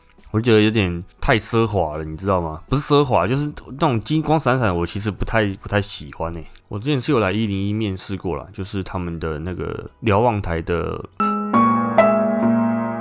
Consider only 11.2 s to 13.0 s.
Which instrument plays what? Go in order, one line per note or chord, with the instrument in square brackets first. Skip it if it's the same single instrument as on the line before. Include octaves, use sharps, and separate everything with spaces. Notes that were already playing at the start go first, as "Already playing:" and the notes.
Already playing: [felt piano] G#3 [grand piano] E6
[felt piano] A#2 [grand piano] C#6
[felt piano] G#3 [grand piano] E5
[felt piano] A#2